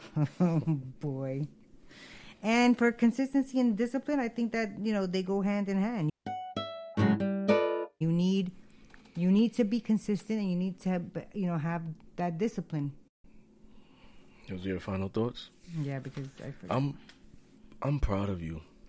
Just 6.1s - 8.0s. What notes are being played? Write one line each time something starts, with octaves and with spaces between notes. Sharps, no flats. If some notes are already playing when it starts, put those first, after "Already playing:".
F#5
E5
A2 C#3 E3 F#3 G#3
G3
F4 A4 B4 D5 D#5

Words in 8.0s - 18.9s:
you need you need to be consistent and you need to have, you know have that discipline Those are your final thoughts. Yeah, because I forgot. I'm I'm proud of you.